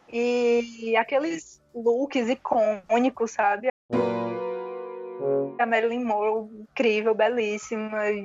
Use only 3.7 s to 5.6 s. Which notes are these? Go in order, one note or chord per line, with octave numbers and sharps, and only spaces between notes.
A#2 F#3 A#3 F4 B4
C#3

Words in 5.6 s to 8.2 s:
A Marilyn Monroe, incrível, belíssima.